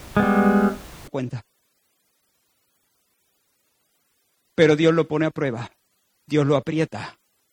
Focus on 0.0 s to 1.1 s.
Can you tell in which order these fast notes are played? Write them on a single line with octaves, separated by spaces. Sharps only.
G#3 B3 G3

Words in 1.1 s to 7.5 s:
cuenta. Pero Dios lo pone a prueba, Dios lo aprieta,